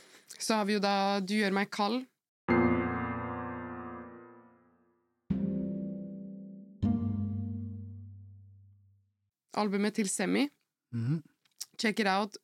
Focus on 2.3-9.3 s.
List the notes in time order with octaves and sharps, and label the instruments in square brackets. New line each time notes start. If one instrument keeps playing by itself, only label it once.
[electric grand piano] F2 A#2 B3 C7
[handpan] E3 F3 G3 A3 C4
[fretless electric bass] G2 G#3 A#3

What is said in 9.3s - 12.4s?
albumet til Semi. Mhm. Check it out.